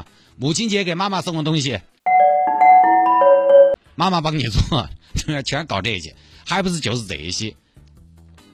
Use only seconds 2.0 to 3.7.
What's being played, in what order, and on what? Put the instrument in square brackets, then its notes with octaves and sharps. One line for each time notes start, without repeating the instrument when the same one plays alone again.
[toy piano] F#5
D5
D#4
F#5
E4
B5
C#5
C#5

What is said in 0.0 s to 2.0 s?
母亲节给妈妈送个东西，